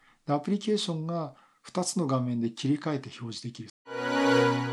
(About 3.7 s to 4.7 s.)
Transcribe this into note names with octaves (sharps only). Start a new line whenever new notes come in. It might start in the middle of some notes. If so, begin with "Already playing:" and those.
B2 C#4 A#4 B4 F#6